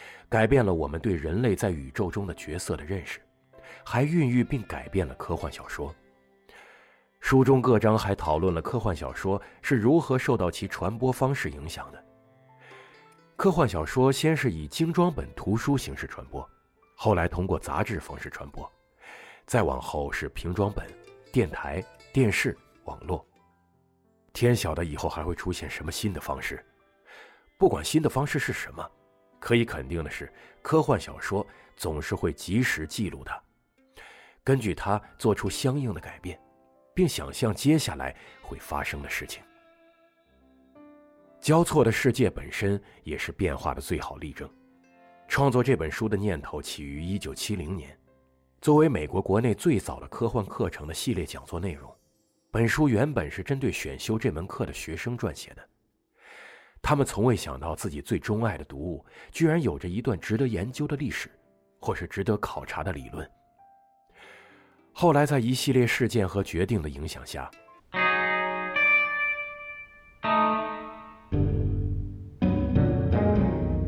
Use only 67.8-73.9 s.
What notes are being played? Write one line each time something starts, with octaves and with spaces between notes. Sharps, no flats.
F#3 D#4 G#4
D5
A3 D#4
E1 G2 D3
C#2 G2 F#3 B3
F2 A#2 D3 F#3
F#2 A#2 G3 G#3
B1 F2 D#3 F#3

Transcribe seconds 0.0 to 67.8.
改变了我们对人类在宇宙中的角色的认识，还孕育并改变了科幻小说。书中各章还讨论了科幻小说是如何受到其传播方式影响的。科幻小说先是以精装本图书形式传播，后来通过杂志方式传播，再往后是平装本、电台、电视、网络。天晓得以后还会出现什么新的方式。不管新的方式是什么，可以肯定的是，科幻小说总是会及时记录它，根据它做出相应的改变。并想象接下来会发生的事情。交错的世界本身也是变化的最好例证。创作这本书的念头起于一九七零年，作为美国国内最早的科幻课程的系列讲座内容，本书原本是针对选修这门课的学生撰写的。他们从未想到自己最钟爱的读物居然有着一段值得研究的历史，或是值得考察的理论。后来，在一系列事件和决定的影响下，